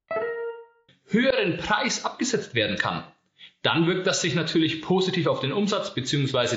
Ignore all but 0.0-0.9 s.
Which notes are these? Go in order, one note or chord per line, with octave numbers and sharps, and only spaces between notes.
E5
A4
A#4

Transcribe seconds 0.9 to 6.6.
höheren Preis abgesetzt werden kann, dann wirkt das sich natürlich positiv auf den Umsatz bzw.